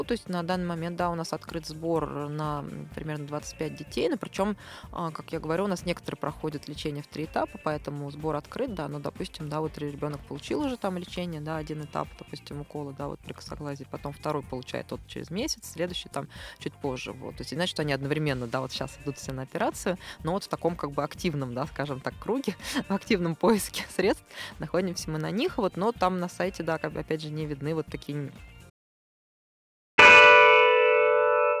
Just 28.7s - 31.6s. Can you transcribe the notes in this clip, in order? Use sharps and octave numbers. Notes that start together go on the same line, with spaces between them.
A4 B4 D5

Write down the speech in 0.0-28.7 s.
То есть на данный момент, да, у нас открыт сбор на примерно 25 детей, но причем, а, как я говорю, у нас некоторые проходят лечение в три этапа, поэтому сбор открыт, да, но, допустим, да, вот ребенок получил уже там лечение, да, один этап, допустим, укола, да, вот при косоглазии, потом второй получает вот через месяц, следующий там чуть позже, вот. То есть, значит, они одновременно, да, вот сейчас идут все на операцию, но вот в таком как бы активном, да, скажем так, круге, в активном поиске средств находимся мы на них, вот, но там на сайте, да, как бы, опять же, не видны вот такие